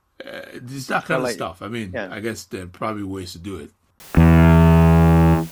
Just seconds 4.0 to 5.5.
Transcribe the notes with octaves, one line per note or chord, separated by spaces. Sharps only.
E2